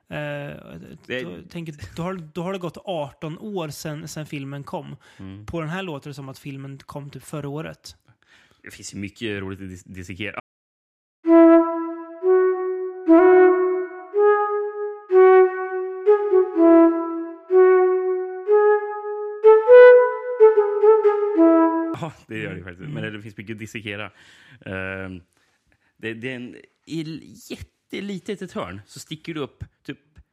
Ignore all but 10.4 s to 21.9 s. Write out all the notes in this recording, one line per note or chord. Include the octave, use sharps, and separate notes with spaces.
E4
F#4
E4
F#4
G#4
F#4
G#4
F#4
E4
F#4
G#4
A4
B4
A4
G#4
G#4
A4
G#4
E4